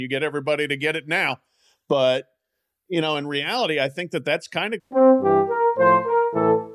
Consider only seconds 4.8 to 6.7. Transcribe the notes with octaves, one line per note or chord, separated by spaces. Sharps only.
C4
G2 E3 G4
A#4
A2 F3 C5
A#4
A2 E3 A4